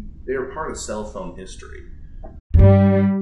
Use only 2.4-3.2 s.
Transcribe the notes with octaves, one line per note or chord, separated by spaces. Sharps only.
F2
G2 G3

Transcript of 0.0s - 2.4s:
they are part of cell phone history,